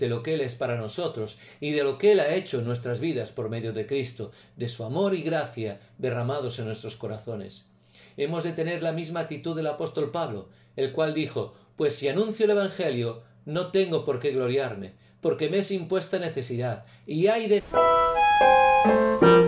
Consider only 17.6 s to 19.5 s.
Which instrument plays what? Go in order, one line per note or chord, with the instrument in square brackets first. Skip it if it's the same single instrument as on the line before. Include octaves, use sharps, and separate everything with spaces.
[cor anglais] E4 [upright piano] B4 E5
[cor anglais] G#5
[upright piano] C5 G5
A3 C5
[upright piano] F3 A#4 [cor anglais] G3